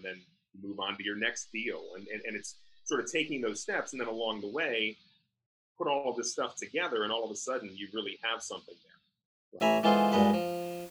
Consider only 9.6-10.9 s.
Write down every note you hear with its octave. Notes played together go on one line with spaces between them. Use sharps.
A1 E5 G#5 A#5 B5
E3 G#3 B3 F4 A4 C5
G2 A#2 G#3 B4 F#5
F3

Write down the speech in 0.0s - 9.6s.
then move on to your next deal. And, and, and it's sort of taking those steps and then along the way put all this stuff together and all of a sudden you really have something there